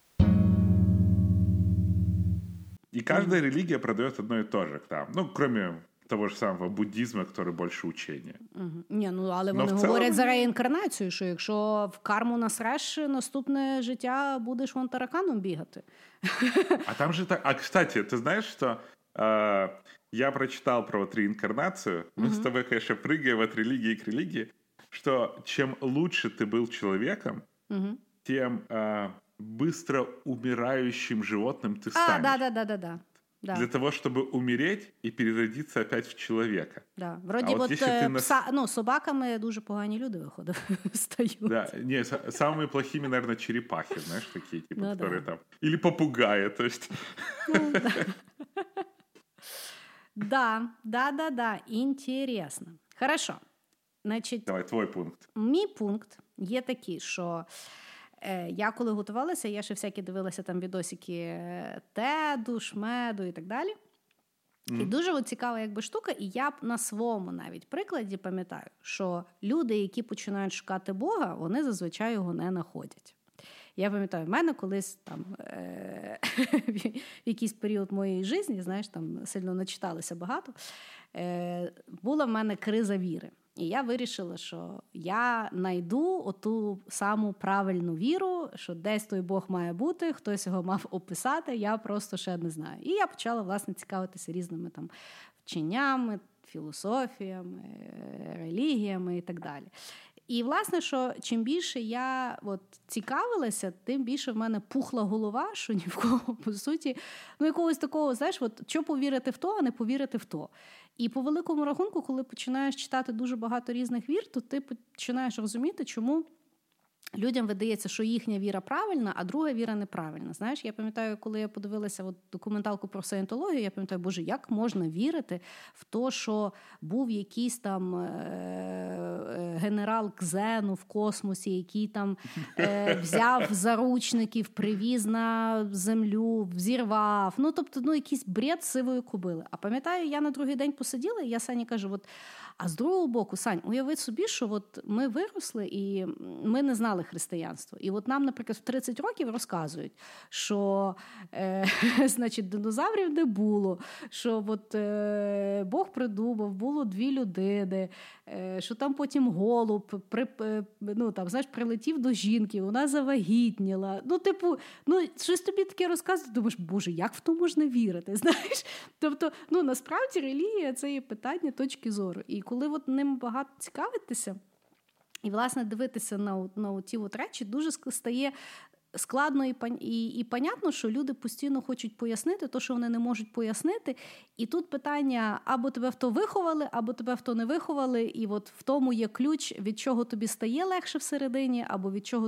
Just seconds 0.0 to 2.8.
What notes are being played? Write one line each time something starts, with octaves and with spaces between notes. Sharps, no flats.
F2 G#2 F#3 G#3